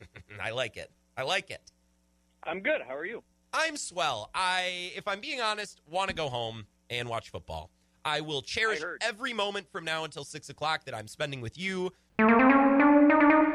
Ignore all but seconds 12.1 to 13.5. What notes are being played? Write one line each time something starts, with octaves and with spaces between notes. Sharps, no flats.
A3
A#3
C4
C#4
D4
D#4
D4
D#4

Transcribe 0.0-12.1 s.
I like it. I like it. I'm good. How are you? I'm swell. I, if I'm being honest, want to go home and watch football. I will cherish I every moment from now until six o'clock that I'm spending with you